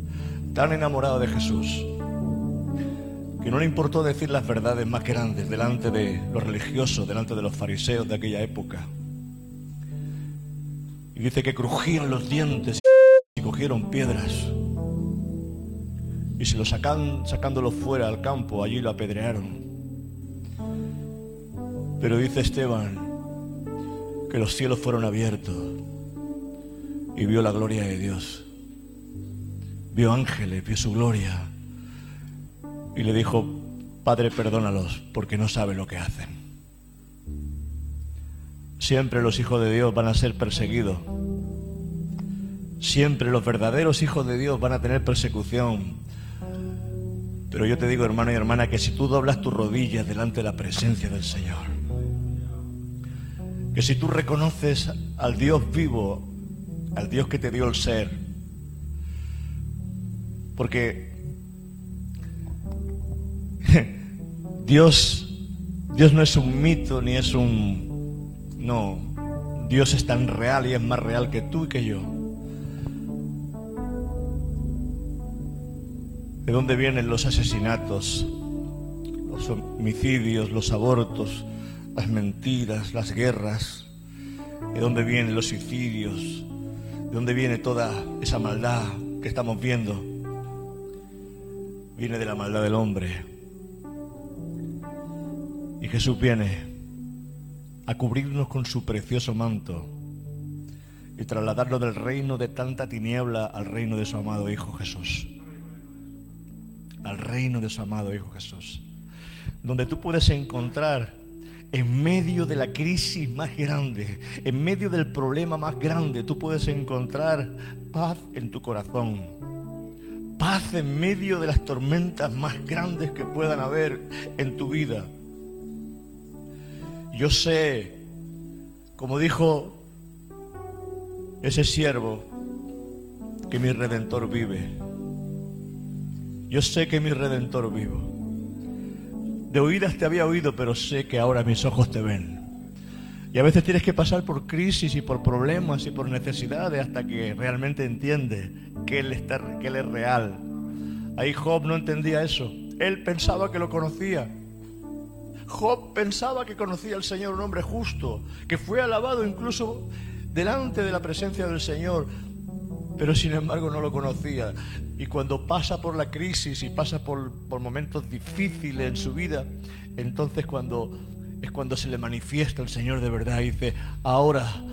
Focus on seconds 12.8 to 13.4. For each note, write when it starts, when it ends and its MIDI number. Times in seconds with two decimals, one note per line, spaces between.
12.85 13.17 72